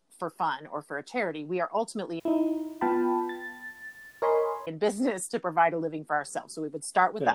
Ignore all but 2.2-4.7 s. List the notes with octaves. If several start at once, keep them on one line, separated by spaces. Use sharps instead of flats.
D#4 E4
B3 F4 F5 G5 A5 B5
A6
A#4 C#5 D#5 G#5 B5 C6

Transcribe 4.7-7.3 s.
in business to provide a living for ourselves. So we would start with yeah.